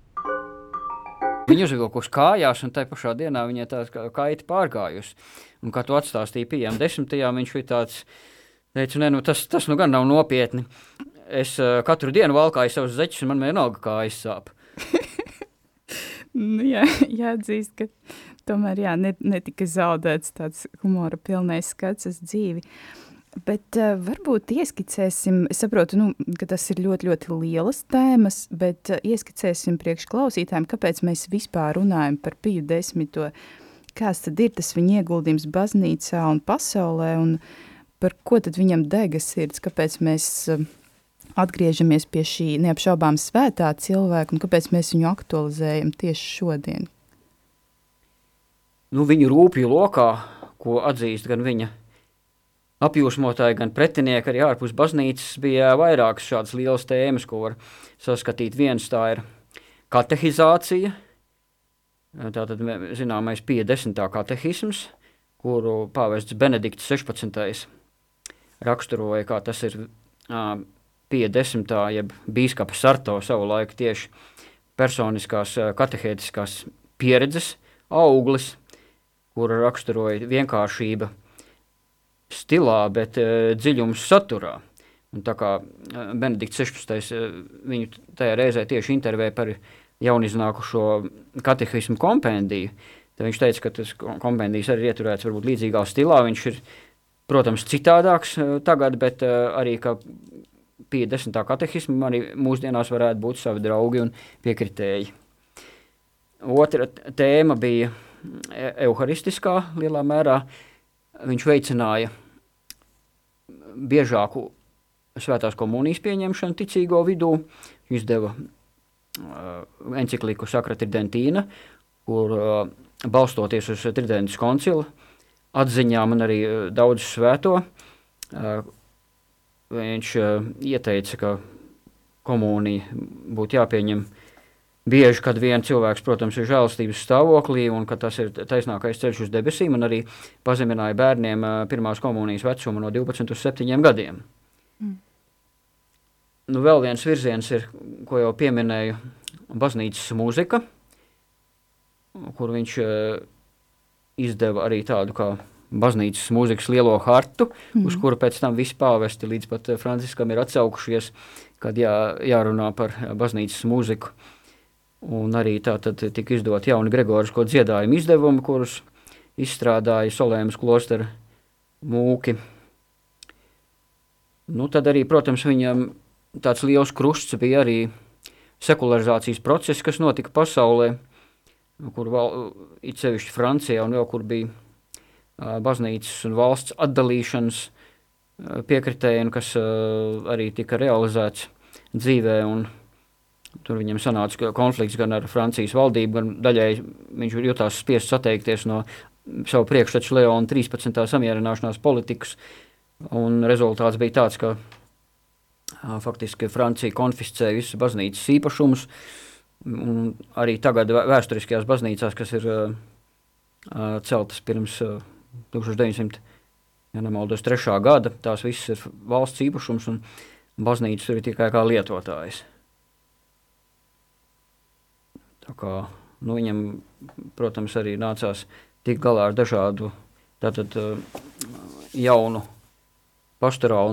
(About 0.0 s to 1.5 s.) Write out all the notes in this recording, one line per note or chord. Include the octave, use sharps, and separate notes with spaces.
D6
D4 G#4 C5 C6
D6
A#5
G#5
D4 F4 G#4 C5 G5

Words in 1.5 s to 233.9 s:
viņa uzvilkusi kājās, un tajā pašā dienā viņai tā kā kaita pārgājusi. Un, kā tu atstāstīji, pieejam desmitajā, viņš bija tāds, teica, nē, nu tas, tas nu gan nav nopietni. Es uh, katru dienu valkāju savus zeķus, un man vienalga kājas sāp. nu, jā, jāatzīst, ka tomēr jā, netika zaudēts tāds humora pilnais skats uz dzīvi. Uh, Bet uh, varbūt ieskicēsim, es saprotu, nu, ka tas ir ļoti, ļoti lielas tēmas, bet uh, ieskicēsim priekšklausītājiem, kāpēc mēs vispār runājam par Piju desmito, kāds tad ir tas viņa ieguldījums baznīcā un pasaulē, un par ko tad viņam dega sirds, kāpēc mēs uh, atgriežamies pie šī neapšaubām svētā cilvēka, un kāpēc mēs viņu aktualizējam tieši šodien? Nu, viņu rūpju lokā, ko atzīst gan viņa apjūsmotāji, gan pretinieki arī ārpus baznīcas bija vairākas šādas lielas tēmas, ko var saskatīt. Viens tā ir katehizācija, tātad zināmais 50. katehisms, kuru pāvests Benedikts 16. raksturoja, kā tas ir uh, 50. jeb bīskapa Sarto savulaik tieši personiskās katehētiskās pieredzes auglis, kura raksturoja vienkāršība– stilā, bet uh, dziļums saturā. Un tā kā uh, Benedikts 16. Uh, viņu tajā reizē tieši intervēja par jauniznākušo katehismu kompendiju, tad viņš teica, ka tas kompendijs arī ieturēts varbūt līdzīgā stilā. Viņš ir, protams, citādāks tagad, bet arī, ka 50. katehismu arī mūsdienās varētu būt savi draugi un piekritēji. Otra tēma bija euharistiskā lielā mērā. Viņš veicināja biežāku svētās komunijas pieņemšanu ticīgo vidū. Viņš izdeva uh, encikliku Sakra Tridentīna, kur uh, balstoties uz Tridentas koncila atziņām un arī uh, daudz svēto, uh, viņš uh, ieteica, ka komunija būtu jāpieņem uh, bieži, kad viens cilvēks, protams, ir žēlastības stāvoklī un ka tas ir taisnākais ceļš uz debesīm, un arī pazemināja bērniem pirmās komunijas vecumu no 12 uz 7 gadiem. Mm. Nu, vēl viens virziens ir, ko jau pieminēju, baznīcas mūzika, kur viņš izdeva arī tādu kā baznīcas mūzikas lielo hartu, mm. uz kuru pēc tam visi pāvesti līdz pat Franciskam ir atsaukušies, kad jā, jārunā par baznīcas mūziku. Uh, Un arī tā tad tika izdot jauni Gregorisko dziedājumu izdevumi, kurus izstrādāja Solēmas klostera mūki. Nu, tad arī, protams, viņam tāds liels krusts bija arī sekularizācijas process, kas notika pasaulē, kur val, it sevišķi Francijā un vēl kur bija baznīcas un valsts atdalīšanas uh, piekritēji, kas arī tika realizēts dzīvē un Tur viņam sanāca konflikts gan ar Francijas valdību, gan daļai viņš jutās spiests atteikties no savu priekšteču Leona 13. samierināšanās politikas. Un rezultāts bija tāds, ka a, faktiski Francija konfiscēja visus baznīcas īpašumus. Arī tagad vēsturiskajās baznīcās, kas ir a, a, celtas pirms 1900. Ja nemaldos, trešā gada, tās visas ir valsts īpašums, un baznīca tur ir tikai kā lietotājs. Kā, nu, viņam, protams, arī nācās tikt galā ar dažādu tātad, jaunu pastorālu